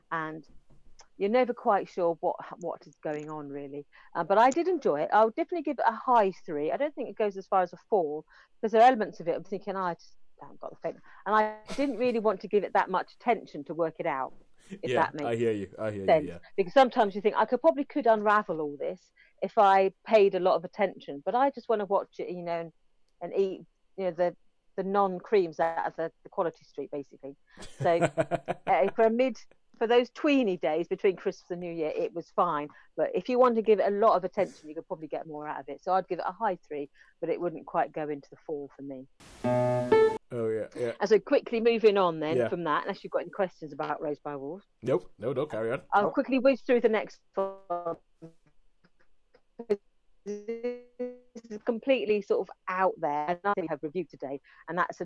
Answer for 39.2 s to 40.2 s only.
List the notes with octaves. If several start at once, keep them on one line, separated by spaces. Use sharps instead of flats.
B2
A4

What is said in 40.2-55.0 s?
oh yeah, yeah. And so quickly moving on then Yeah. from that, unless you've got any questions about Raised by Wolves. Nope, no, no, carry on. I'll Oh. quickly whiz through the next one. This is completely sort of out there, and I have reviewed today, and that's a